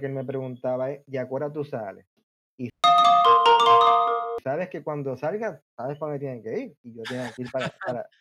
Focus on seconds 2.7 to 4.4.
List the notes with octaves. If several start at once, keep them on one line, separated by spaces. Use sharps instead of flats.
F5 D#6
D#6
F5 D6
A#4 C6
A#4 A#5
D6
F5 C6
D#6
F5 D6
A#4